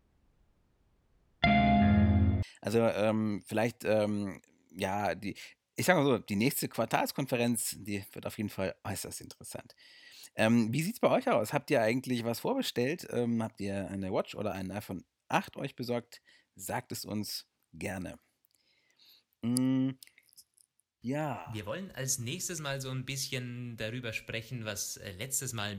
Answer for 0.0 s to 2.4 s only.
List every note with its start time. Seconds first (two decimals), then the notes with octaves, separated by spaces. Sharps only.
1.44 D2 C3 G#3 F5
1.81 G#1 F2